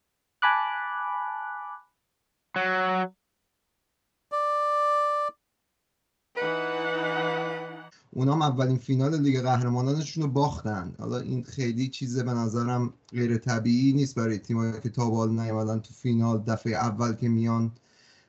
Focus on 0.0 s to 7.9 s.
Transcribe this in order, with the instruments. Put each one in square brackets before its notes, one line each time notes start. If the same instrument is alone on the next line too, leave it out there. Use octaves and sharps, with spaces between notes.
[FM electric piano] G#5 A5 B5 D6 F#6
[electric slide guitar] F#3
[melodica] D5
[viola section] E3 D#4 F#5 [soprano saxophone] B4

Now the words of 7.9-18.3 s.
اونا هم اولین فینال لیگ قهرمانانشون رو باختن. حالا این خیلی چیز به نظرم غیر طبیعی نیست برای تیمایی که تا به حال نیومدن تو فینال دفعه اول که میان